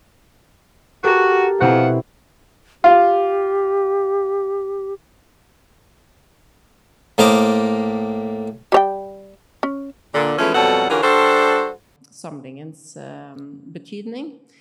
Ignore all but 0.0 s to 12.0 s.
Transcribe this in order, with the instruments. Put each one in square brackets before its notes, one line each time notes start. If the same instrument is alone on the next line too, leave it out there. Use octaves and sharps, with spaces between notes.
[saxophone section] F#4 [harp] G4 A4 A#4
[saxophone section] F2 F3 F#5 [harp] B2 C4 E4
[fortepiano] F4 [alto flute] G4
[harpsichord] A2 A#3 C5 D#5 A#5 D6
[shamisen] G3 C#5 G5
C#4
[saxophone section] A#2 D3
E3 F3 G#3 A3 B3 C#4
F2 B2 F#3 G3 A4 F#5
D3 E3 C#4 F4 G4 A#4
G3 D4 F#4 A4 C5